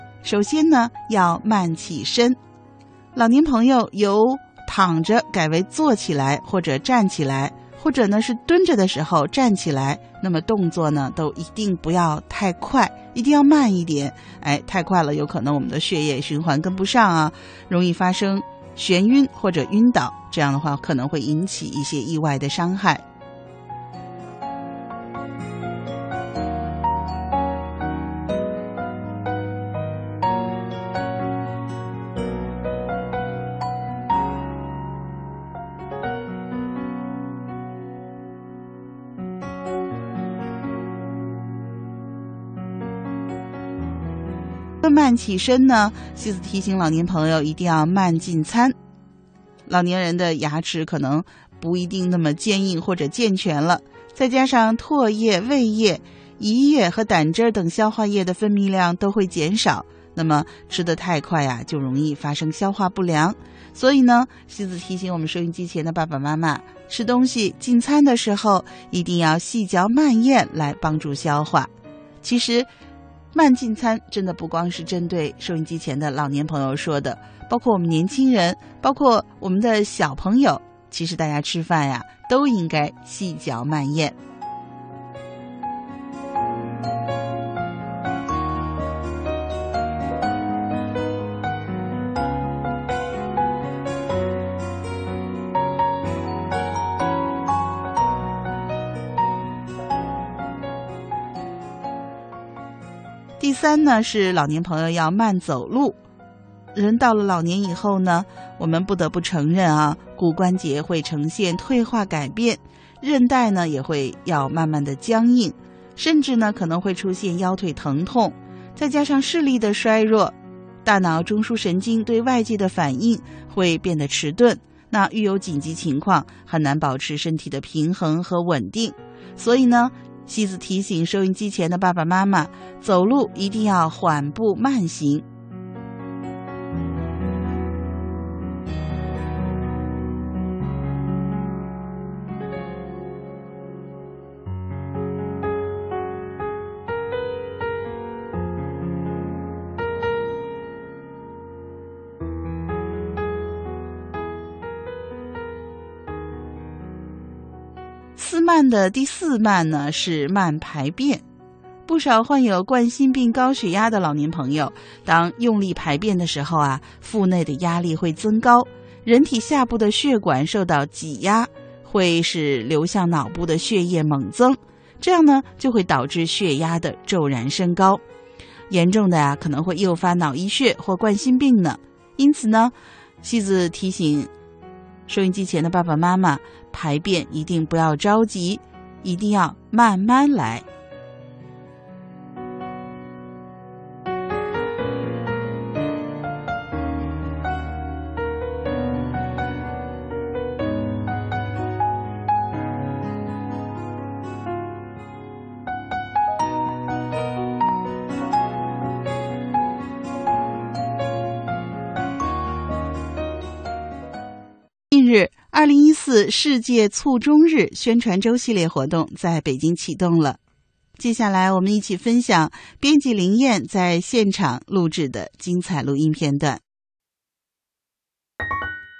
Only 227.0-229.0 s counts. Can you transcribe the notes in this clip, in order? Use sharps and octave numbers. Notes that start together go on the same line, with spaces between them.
A#6
C#6
F#6